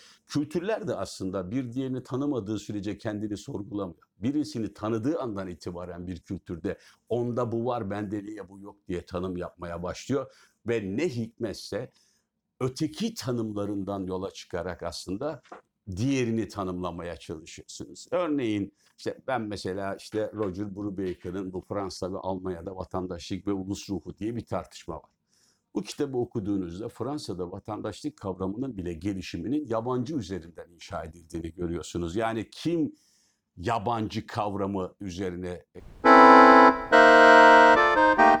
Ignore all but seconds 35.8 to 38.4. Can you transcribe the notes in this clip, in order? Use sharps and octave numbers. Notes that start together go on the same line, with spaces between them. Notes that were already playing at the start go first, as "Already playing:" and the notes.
C4 C#4 E4 A4 B4
A#3 D#4 A#4 C5 E5 F#6
F4 A4 D5 D6
D#4 C5
A3 A#3 D#4 G4 D#5 G5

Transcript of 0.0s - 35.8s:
Kültürler de aslında bir diğerini tanımadığı sürece kendini sorgulamıyor. Birisini tanıdığı andan itibaren bir kültürde onda bu var, bende niye bu yok diye tanım yapmaya başlıyor. Ve ne hikmetse öteki tanımlarından yola çıkarak aslında diğerini tanımlamaya çalışıyorsunuz. Örneğin işte ben mesela işte Roger Brubaker'ın bu Fransa ve Almanya'da vatandaşlık ve ulus ruhu diye bir tartışma var. Bu kitabı okuduğunuzda Fransa'da vatandaşlık kavramının bile gelişiminin yabancı üzerinden inşa edildiğini görüyorsunuz. Yani kim yabancı kavramı üzerine